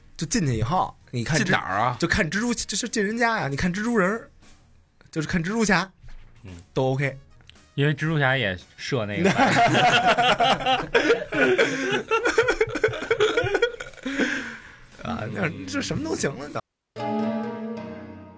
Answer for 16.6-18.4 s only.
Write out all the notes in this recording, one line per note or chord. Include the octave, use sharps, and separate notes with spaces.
A3 D4 G#4
A3 A#3
A#3
F#2 D#4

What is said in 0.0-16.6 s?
就进去以后，你看进哪儿啊？就看蜘蛛，就是进人家呀、你看蜘蛛人儿，就是看蜘蛛侠，嗯，都 OK。因为蜘蛛侠也射那个啊，那这什么都行了都。